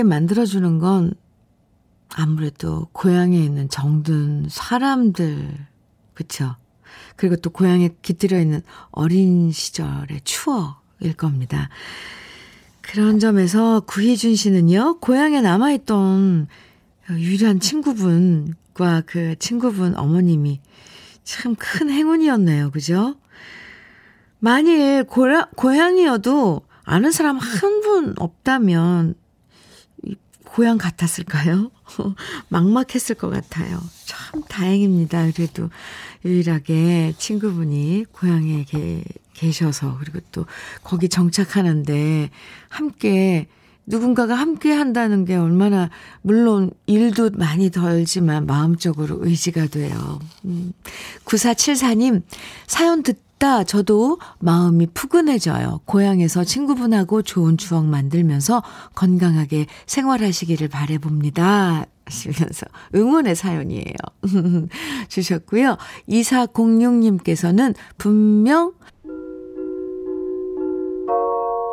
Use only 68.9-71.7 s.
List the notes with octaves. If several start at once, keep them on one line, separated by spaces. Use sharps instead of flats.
D#4 F#4 B4
D#4 F#4 B4
D#4 F#4 B4
D#4 F#4 B4
A#4 C#5 F5 A#5 C#6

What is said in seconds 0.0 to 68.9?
만들어주는 건 아무래도 고향에 있는 정든 사람들, 그쵸? 그리고 또 고향에 깃들여 있는 어린 시절의 추억일 겁니다. 그런 점에서 구희준 씨는요, 고향에 남아있던 유일한 친구분과 그 친구분 어머님이 참큰 행운이었네요. 그죠? 만일 고라, 고향이어도 아는 사람 한분 없다면 고향 같았을까요? 막막했을 것 같아요. 참 다행입니다. 그래도 유일하게 친구분이 고향에 계, 계셔서 그리고 또 거기 정착하는데 함께 누군가가 함께 한다는 게 얼마나 물론 일도 많이 덜지만 마음적으로 의지가 돼요. 음. 9474님 사연 듣 있다 저도 마음이 푸근해져요. 고향에서 친구분하고 좋은 추억 만들면서 건강하게 생활하시기를 바래봅니다. 하시면서 응원의 사연이에요. 주셨고요. 2406님께서는 분명